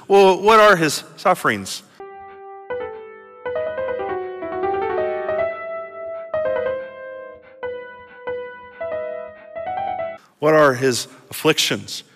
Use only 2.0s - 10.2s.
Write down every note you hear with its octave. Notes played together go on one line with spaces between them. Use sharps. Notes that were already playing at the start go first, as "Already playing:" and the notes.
Already playing: G4
B4
A4
B4
D#5
D#5
C5
B4
G4
F#4
E4
F#4
G4
G4
A4
F#4
D#5
D#5
E5
D#5
C5
B4
C5
B4
B4
E5
D#5
E5
F#5
G5
F#5
E5